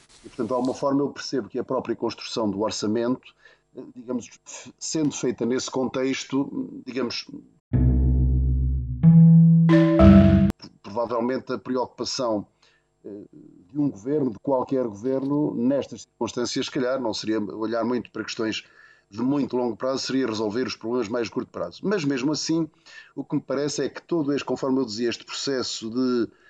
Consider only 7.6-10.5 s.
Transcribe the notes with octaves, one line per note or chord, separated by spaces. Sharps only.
C2 B2
E3
E4 D5
C#2 F#2 G3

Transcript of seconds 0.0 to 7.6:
E, portanto, de alguma forma, eu percebo que a própria construção do orçamento, digamos, sendo feita nesse contexto, digamos,